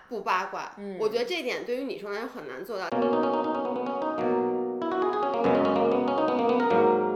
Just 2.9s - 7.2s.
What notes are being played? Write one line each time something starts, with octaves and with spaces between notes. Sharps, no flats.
B2 A#3 C#4
C#4
D#4
C#4
D#4
D#4
C#4
B3
B3
C#4
D#4
B2 F#3 A#3
E4
F#4
G#4
G#4
C#4
A#3
F#2 C#3 G#3 B3
C#4
C#4
A#3
B3
C#4
D#4
B3
A#3
B3
A#4
G#2 F#3 A#3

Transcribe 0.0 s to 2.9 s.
不八卦，嗯我觉得这点对于女生来说很难做到。